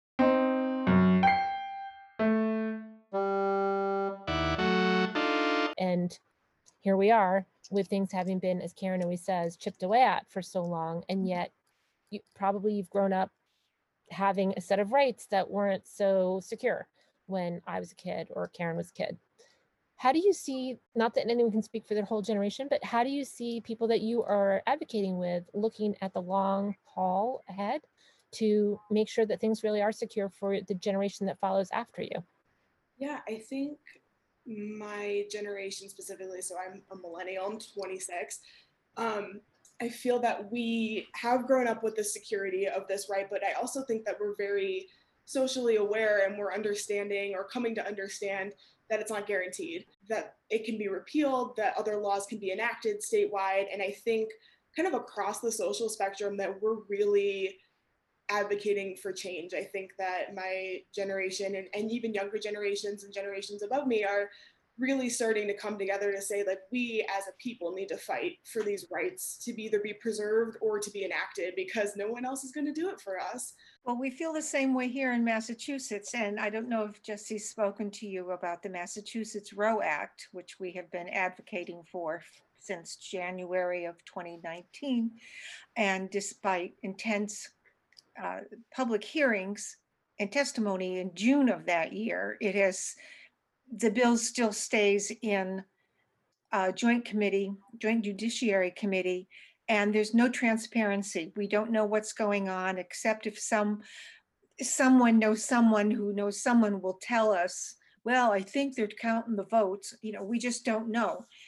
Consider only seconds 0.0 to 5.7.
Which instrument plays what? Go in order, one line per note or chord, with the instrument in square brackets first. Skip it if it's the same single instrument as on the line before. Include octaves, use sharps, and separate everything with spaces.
[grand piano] C4 D#4
F#2
G5 C7
A3
[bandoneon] G3
[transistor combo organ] D#2 E4 D5 F#5
F#3 A3 F#4
D4 D#4 F4 A4